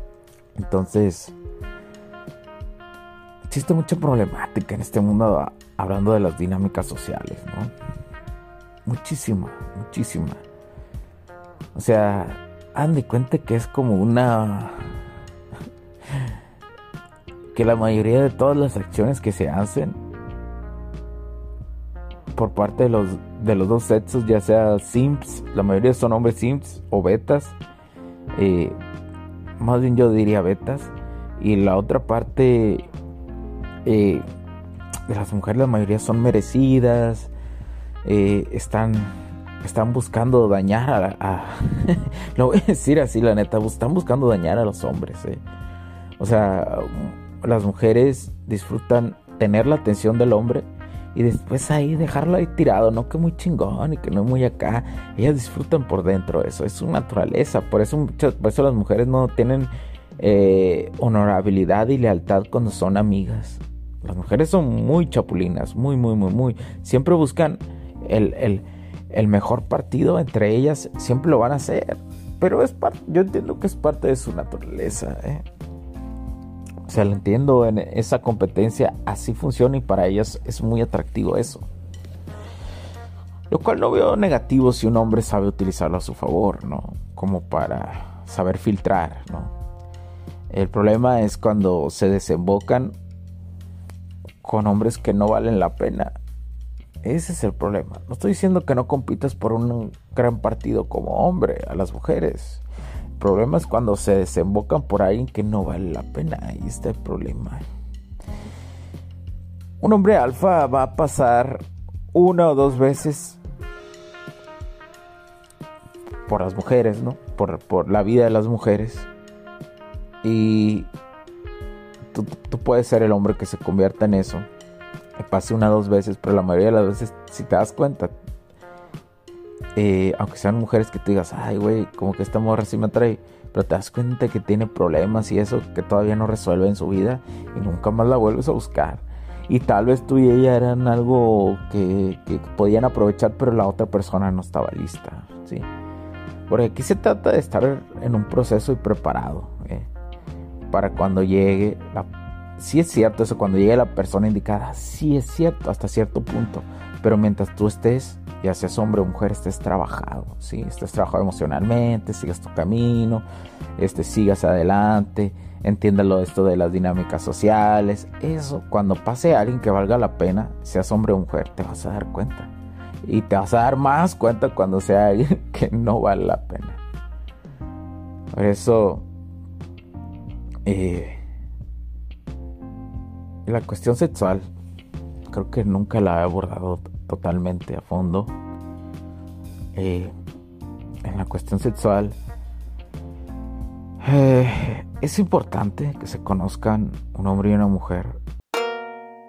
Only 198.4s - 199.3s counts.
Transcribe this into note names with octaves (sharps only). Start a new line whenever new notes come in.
B2 A#3 A#4